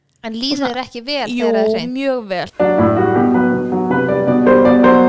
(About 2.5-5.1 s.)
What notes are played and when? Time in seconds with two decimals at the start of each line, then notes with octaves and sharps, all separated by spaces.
2.60 F#3 D4
2.78 A2 E4
2.97 G3 F#4
3.15 B2 G4
3.34 F#3 B4
3.52 B2
3.72 F#3
3.90 C3 B4
4.08 G3 D5
4.27 B2 D5
4.46 G3 C5
4.65 B2 D5
4.83 F#3 C5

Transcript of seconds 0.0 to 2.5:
En líður þér ekki vel jú, þegar það er hreint. mjög vel.